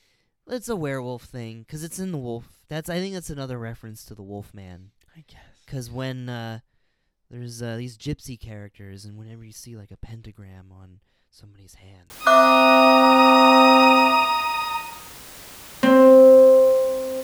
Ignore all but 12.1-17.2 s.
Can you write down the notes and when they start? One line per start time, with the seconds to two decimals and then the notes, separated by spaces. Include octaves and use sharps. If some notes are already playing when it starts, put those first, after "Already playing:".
12.27 C4 E5 A#5 D6 D#6 F#6
15.83 C4